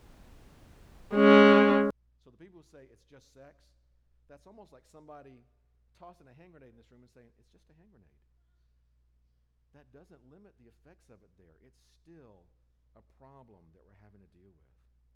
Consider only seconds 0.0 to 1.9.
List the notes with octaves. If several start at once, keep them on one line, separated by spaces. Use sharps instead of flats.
G#3 C#4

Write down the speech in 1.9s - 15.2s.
So the people who say it's just sex, that's almost like somebody tossing a hand grenade in this room and saying, it's just a hand grenade that doesn't limit the effects of it there. It's still a problem that we're having to deal with.